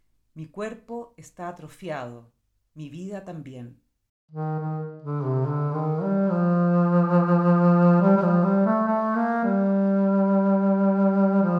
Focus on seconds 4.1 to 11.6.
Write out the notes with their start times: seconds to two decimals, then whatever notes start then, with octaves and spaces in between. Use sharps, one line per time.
4.31 D#3
4.60 D#3
5.02 D3
5.24 C3
5.46 D3
5.74 D#3
6.02 G3
6.30 F3
8.01 G3
8.16 G3
8.23 F3
8.44 G3
8.66 A3
8.87 A3
9.16 A#3
9.44 G3
11.43 F3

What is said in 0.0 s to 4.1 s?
Mi cuerpo está atrofiado, mi vida también.